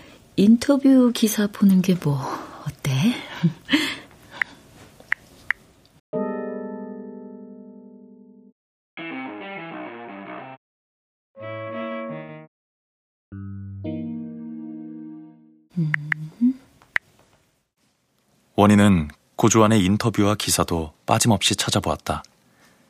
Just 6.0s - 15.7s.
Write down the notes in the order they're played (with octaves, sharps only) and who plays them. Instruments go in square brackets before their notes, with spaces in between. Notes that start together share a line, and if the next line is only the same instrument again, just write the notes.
[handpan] G3 G#3 B3 A4 D#5
[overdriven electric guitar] E3
C3
G#2
G3
E3
B1
A#2
G2
B1
C3
[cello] A2 E4 [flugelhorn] C#5
[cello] A#3 E4
D#3
[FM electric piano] G2
E3 A#3 D#4